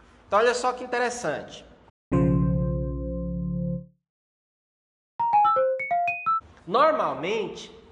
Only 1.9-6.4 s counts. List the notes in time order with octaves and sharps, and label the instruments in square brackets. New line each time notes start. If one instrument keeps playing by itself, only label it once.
[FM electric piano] B1 C#3 F3 C5
[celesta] A#5
G#5
E6
C5
C#7
F5
D#7
E6